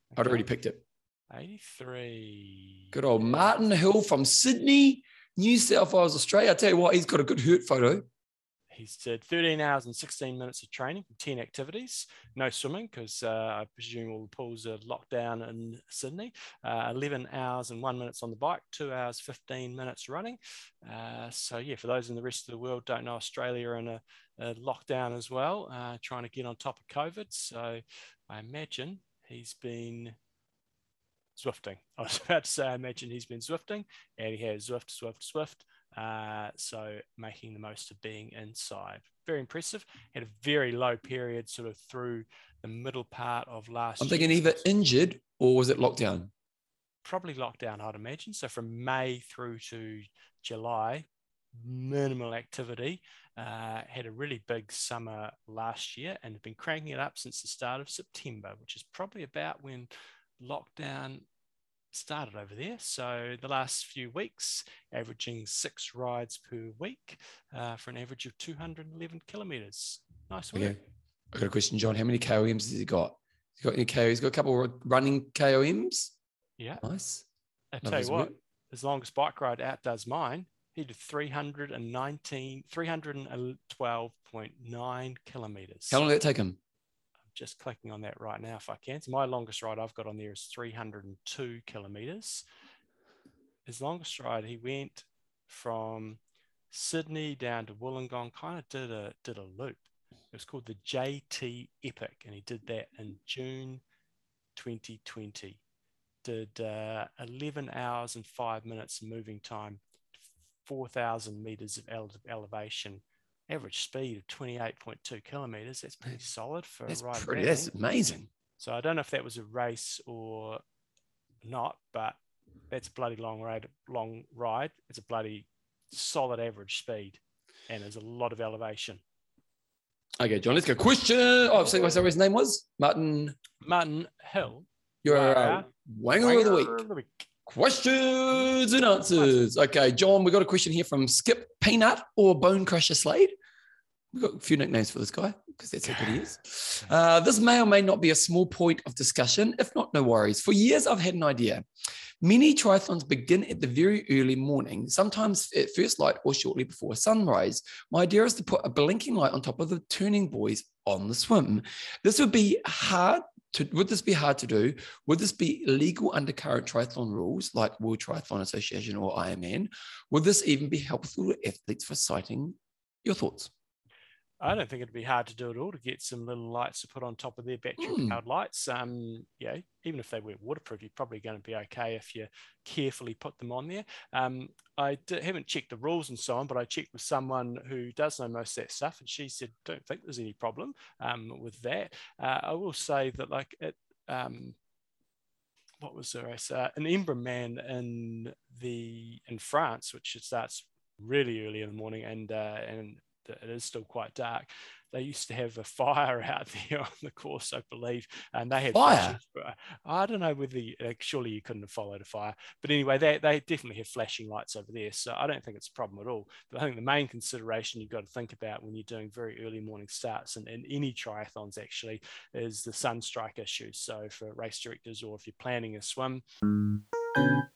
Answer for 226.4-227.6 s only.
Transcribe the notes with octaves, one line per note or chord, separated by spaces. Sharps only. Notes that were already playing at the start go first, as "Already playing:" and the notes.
G#2
A#4
B2 D3 C#4 B4 G#5 G6